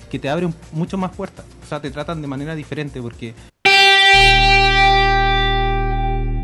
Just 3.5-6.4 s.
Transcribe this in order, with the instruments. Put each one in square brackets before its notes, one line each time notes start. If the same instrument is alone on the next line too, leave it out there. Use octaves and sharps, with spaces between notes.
[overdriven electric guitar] G4
[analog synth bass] D#1